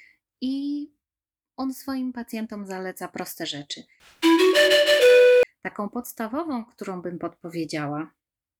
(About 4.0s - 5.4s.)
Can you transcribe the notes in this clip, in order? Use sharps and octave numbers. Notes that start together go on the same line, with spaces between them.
E4
F#4
D5
D5
D5
B4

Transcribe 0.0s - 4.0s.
i on swoim pacjentom zaleca proste rzeczy.